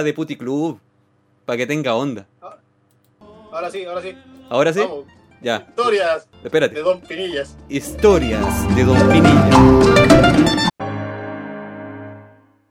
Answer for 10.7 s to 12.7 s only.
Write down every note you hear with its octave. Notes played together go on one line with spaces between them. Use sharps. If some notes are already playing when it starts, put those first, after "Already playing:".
G#1 G#2 C#4 C#5 G5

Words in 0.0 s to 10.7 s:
de Puti Club. Para que tenga onda. Ahora sí, ahora sí. Ahora sí, Vamos. ya. Historias Espérate. de Don Pinillas. Historias de Don Pinilla.